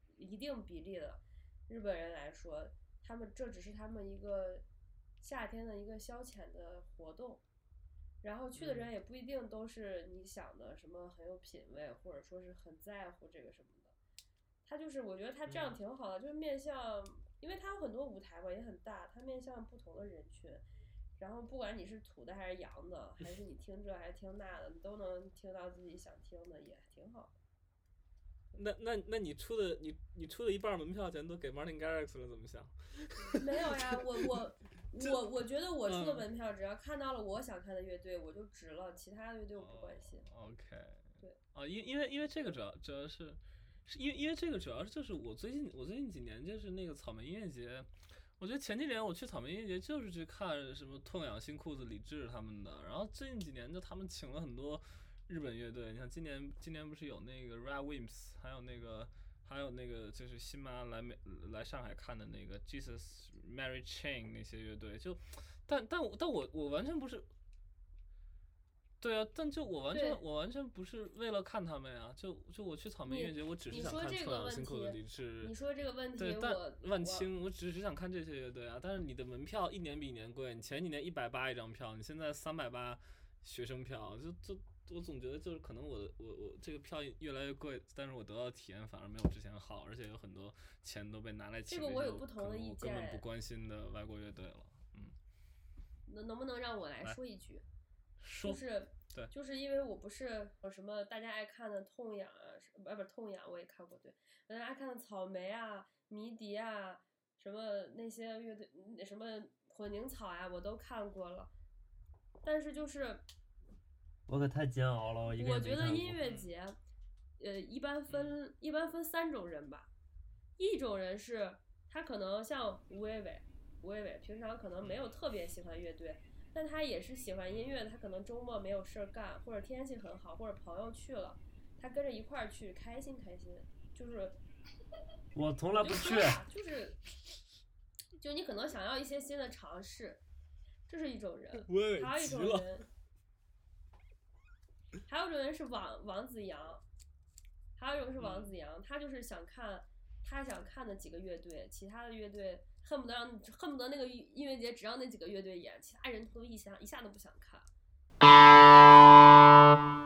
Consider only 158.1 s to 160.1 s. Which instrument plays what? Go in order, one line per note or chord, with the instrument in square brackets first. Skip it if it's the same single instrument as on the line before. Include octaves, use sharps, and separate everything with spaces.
[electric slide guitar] D3 [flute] B5